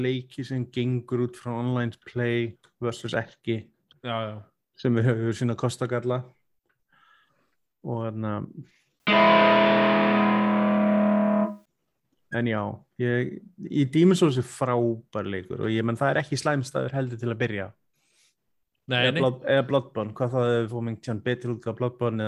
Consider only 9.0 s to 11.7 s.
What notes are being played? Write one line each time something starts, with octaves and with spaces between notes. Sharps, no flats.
G#3 E4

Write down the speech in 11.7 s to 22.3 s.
en já ég, í Demon's Souls er frábær leikur og ég menn það er ekki slæmstæður heldur til að byrja. Nei, eða, Blood, eða Bloodborne, hvað það er fór mengt tján betur út af Bloodborne